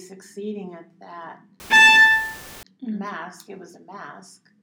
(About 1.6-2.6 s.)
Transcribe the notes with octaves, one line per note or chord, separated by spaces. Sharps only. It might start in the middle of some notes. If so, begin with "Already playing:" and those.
A5